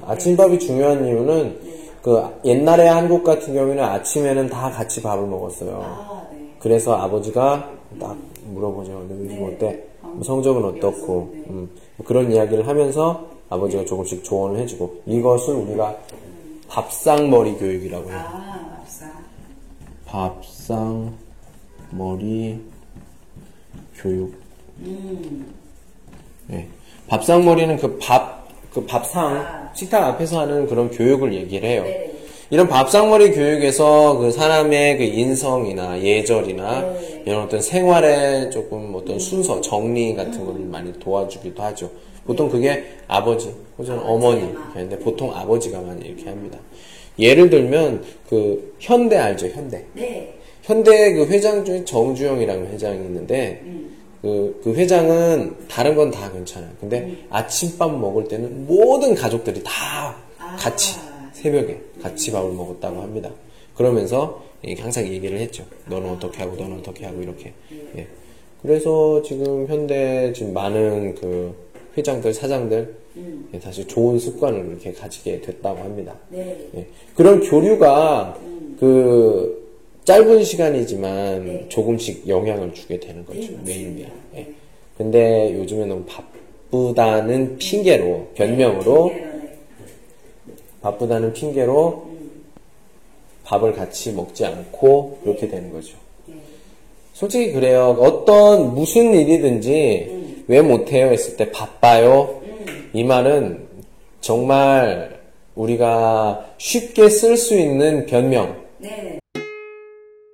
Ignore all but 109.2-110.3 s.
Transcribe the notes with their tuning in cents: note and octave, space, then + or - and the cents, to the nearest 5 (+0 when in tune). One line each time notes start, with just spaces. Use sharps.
G#4 +35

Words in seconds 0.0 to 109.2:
아침밥이 중요한 이유는 그 옛날에 한국 같은 경우에는 아침에는 다 같이 밥을 먹었어요. 아, 네. 그래서 아버지가 딱 물어보죠. 너 요즘 네. 어때? 어, 뭐 성적은 어떻고? 네. 음, 뭐 그런 이야기를 하면서 아버지가 조금씩 조언을 해주고 이것을 우리가 밥상머리 교육이라고 해요. 아, 맞아. 밥상 머리 교육. 음, 네. 밥상머리는 그 밥, 그 밥상, 아. 식탁 앞에서 하는 그런 교육을 얘기를 해요. 네. 이런 밥상머리 교육에서 그 사람의 그 인성이나 예절이나 네. 이런 어떤 생활의 조금 어떤 순서, 정리 같은 거를 많이 도와주기도 하죠. 보통 그게 아버지, 혹은 어머니, 하는데 보통 아버지가 많이 이렇게 합니다. 예를 들면 그 현대 알죠, 현대. 네. 현대 그 회장 중에 정주영이라는 회장이 있는데 음. 그, 그 회장은 다른 건 다 괜찮아요. 근데 아침밥 먹을 때는 모든 가족들이 다 아. 같이 새벽에 같이 밥을 먹었다고 합니다. 그러면서 항상 얘기를 했죠. 너는 어떻게 하고 너는 어떻게 하고 이렇게. 예. 그래서 지금 현대 지금 많은 그 회장들 사장들 음. 예, 다시 좋은 습관을 이렇게 가지게 됐다고 합니다. 네. 예. 그런 교류가 그 짧은 시간이지만 네. 조금씩 영향을 주게 되는 거죠. 네. 매일매일. 예. 네. 근데 요즘에 너무 바쁘다는 핑계로, 변명으로, 네, 네. 바쁘다는 핑계로 밥을 같이 먹지 않고 그렇게 되는 거죠. 네. 솔직히 그래요. 어떤 무슨 일이든지 왜 못해요 했을 때 바빠요. 이 말은 정말 우리가 쉽게 쓸 수 있는 변명, 네.